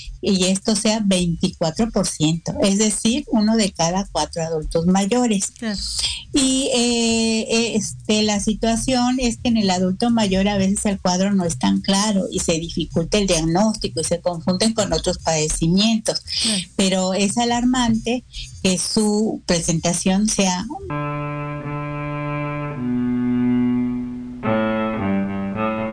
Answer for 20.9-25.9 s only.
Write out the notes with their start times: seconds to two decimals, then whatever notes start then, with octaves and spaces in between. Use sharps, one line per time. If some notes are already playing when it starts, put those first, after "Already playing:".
Already playing: D3
21.63 D3
22.75 B2
24.43 A2
24.99 G2
25.27 G2
25.55 A2